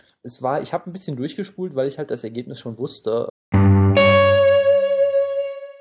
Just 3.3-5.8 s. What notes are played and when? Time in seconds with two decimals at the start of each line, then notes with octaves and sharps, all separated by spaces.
3.54 G2
3.97 C#5